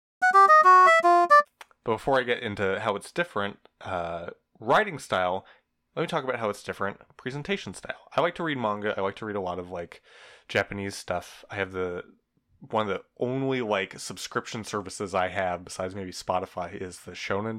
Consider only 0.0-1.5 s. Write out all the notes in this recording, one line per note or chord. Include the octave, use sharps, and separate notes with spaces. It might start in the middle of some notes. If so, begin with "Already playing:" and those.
F#5
G4
D#5
F#4
E5
F4
D5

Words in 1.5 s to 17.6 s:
but before I get into how it's different, uh, writing style, let me talk about how it's different. Presentation style. I like to read manga. I like to read a lot of like Japanese stuff. I have the one of the only like subscription services I have besides maybe Spotify is the Shonen